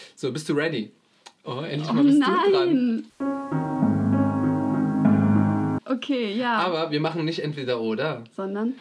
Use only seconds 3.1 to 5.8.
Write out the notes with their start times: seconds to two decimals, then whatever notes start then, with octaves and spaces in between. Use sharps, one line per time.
3.20 C#4
3.52 D#3
3.82 G#2
4.13 C#4
4.43 D#3
4.74 D#3
5.05 G#2
5.36 D#3